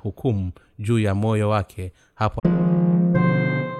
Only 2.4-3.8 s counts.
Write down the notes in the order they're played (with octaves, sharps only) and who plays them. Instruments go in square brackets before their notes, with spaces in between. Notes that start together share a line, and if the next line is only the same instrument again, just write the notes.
[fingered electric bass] D#3 G#3 [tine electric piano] F3
[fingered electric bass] B2 D3 [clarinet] C5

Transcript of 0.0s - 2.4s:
hukumu juu ya moyo wake hapo